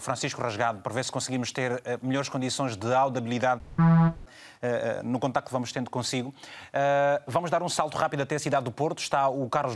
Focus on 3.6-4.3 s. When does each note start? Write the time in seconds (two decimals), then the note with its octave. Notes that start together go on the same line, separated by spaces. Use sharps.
3.78 E3